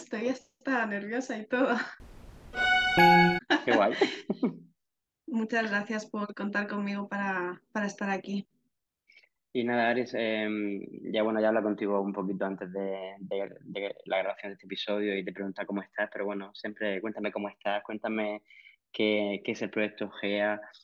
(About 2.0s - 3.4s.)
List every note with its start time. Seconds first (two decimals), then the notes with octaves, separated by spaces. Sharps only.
2.59 F#5
2.97 F3 G#5 C#7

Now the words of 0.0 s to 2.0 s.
estoy hasta nerviosa y todo.